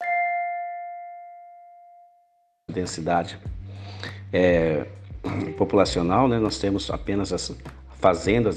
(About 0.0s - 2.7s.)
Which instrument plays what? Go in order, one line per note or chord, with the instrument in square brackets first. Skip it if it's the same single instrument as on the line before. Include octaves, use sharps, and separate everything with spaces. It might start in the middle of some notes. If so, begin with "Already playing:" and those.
[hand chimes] F5 A6 C7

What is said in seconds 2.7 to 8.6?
densidade é, populacional, né, nós temos apenas as fazendas